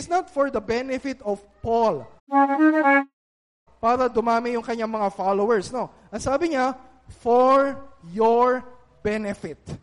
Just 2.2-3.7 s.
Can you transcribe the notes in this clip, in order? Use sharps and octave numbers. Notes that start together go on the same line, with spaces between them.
C#4
C#4
D#4
D#4
C#4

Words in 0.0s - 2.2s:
is not for the benefit of Paul,